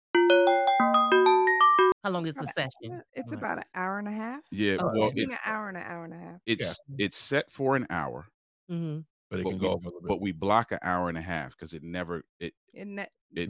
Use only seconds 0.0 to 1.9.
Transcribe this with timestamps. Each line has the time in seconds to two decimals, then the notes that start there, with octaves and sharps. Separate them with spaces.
0.15 F4
0.30 C#5
0.47 G5
0.67 G5
0.80 A#3
0.94 D#6
1.12 F#4
1.26 A5
1.47 A#6
1.61 D6
1.79 F#4